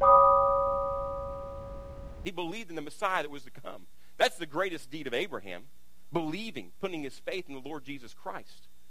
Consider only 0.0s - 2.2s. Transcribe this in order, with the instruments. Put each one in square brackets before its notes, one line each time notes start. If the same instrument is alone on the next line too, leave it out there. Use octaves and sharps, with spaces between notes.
[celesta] C#5 G5 B5 D6 D#6